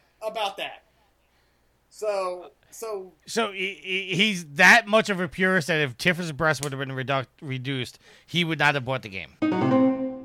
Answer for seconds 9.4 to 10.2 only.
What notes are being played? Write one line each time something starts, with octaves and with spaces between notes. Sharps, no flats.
D#4
F#3
C3
C4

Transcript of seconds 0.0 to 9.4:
about that. So, so So he, he- he's that much of a purist that if Tifa's breast would have been reduc- reduced, he would not have bought the game.